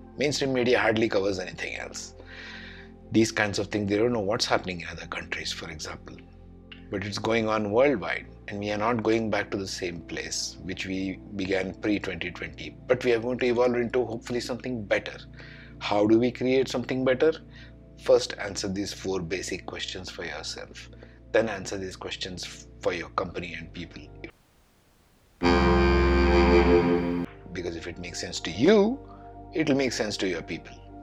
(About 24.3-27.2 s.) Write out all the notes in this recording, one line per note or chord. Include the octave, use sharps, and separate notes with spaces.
C2 F2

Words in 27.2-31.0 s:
Because if it makes sense to you, it'll make sense to your people.